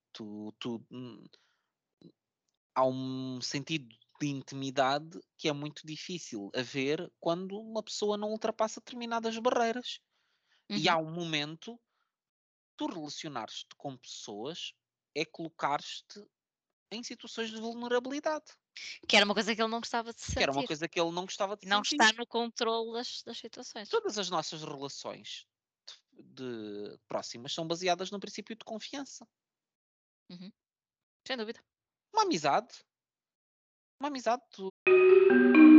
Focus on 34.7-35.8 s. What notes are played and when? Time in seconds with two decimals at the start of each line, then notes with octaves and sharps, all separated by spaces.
34.87 F#4
35.09 G4
35.30 B3
35.55 D#4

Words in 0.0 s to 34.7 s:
Tu, tu, hum, há um sentido de intimidade que é muito difícil haver quando uma pessoa não ultrapassa determinadas barreiras. E Uhum. há um momento, tu relacionares-te com pessoas é colocar-te em situações de vulnerabilidade. Que era uma coisa que ele não gostava de sentir. Que era uma coisa que ele não gostava de não sentir. está no controle das, das situações. Todas as nossas relações de, de próximas são baseadas no princípio de confiança. Sem dúvida. uma amizade. Uma amizade